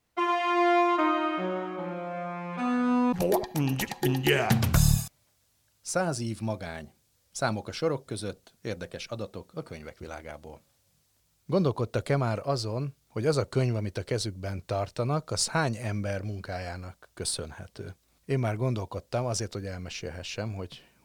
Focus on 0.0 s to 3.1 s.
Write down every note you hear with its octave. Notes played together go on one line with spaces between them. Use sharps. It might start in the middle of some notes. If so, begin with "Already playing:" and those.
F4
D#4
F#3
F3
B3